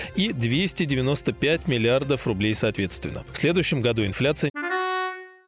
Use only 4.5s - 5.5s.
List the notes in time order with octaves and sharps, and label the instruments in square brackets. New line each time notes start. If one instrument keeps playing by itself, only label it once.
[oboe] D4
F4
F#4